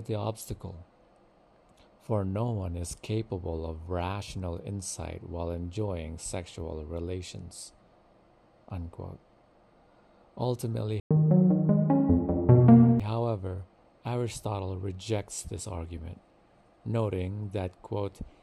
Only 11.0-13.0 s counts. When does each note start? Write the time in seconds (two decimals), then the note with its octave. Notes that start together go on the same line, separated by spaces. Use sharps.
11.11 D#3
11.31 F#3
11.50 D#3
11.69 G#3
11.90 C#4
12.09 F2
12.29 F2
12.49 B2
12.68 A#3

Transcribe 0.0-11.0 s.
the obstacle for no one is capable of rational insight while enjoying sexual relations. Unquote. Ultimately,